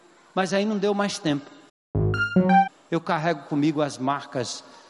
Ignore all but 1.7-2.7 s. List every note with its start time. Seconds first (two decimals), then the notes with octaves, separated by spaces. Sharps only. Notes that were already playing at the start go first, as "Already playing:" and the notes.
1.95 G#1
2.14 F6
2.36 F#3
2.49 G5